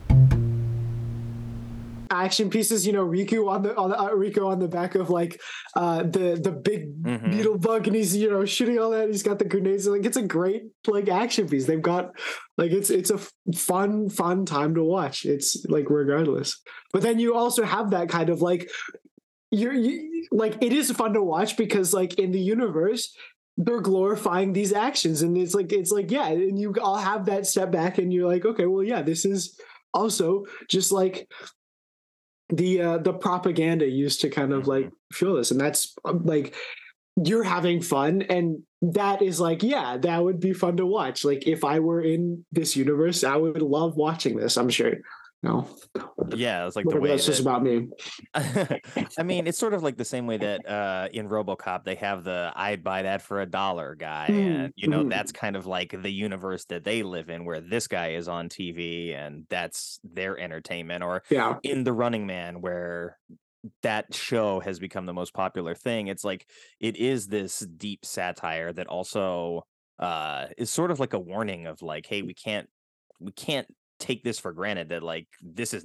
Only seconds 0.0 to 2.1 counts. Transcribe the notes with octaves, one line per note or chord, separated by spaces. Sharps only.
C3
A#2